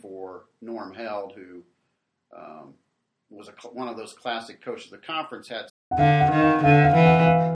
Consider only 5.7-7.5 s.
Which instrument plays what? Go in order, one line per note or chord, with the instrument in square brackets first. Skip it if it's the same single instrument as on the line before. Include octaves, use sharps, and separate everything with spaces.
[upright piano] F#5
[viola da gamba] D3 [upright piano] F5
[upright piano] F#5
[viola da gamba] D#3
[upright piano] F5
[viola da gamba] D3 [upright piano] F5
[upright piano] F5
[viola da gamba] E3
[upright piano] F#5
F5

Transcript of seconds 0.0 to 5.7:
for Norm Held, who um, was a, one of those classic coaches. The conference had